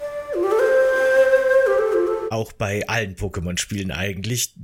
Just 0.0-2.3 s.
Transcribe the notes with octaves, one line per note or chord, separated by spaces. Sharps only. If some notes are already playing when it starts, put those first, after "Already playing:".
D5
F4
G4
A4
C5
G4
A4
F4
A4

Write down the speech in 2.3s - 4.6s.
auch bei allen Pokémon-Spielen eigentlich